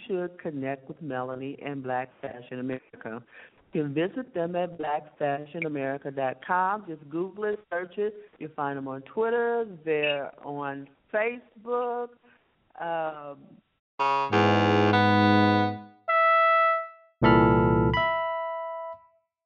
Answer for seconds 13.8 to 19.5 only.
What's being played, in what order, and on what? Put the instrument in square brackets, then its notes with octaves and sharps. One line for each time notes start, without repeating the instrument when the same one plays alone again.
[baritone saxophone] C#3
[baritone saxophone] E2 [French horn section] G#2
[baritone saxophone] B3
[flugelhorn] E5
[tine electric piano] C2 A#2 E3 A4 B5 F6
E5 B5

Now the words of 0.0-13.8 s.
should connect with Melody and Black Fashion America. You can visit them at blackfashionamerica.com. Just Google it, search it. You'll find them on Twitter. They're on Facebook. Um,